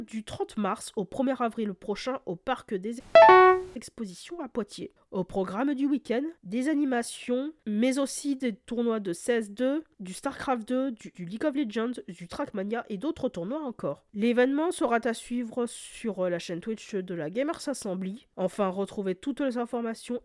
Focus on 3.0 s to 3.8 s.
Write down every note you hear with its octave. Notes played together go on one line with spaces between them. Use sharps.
E5
A5
F#4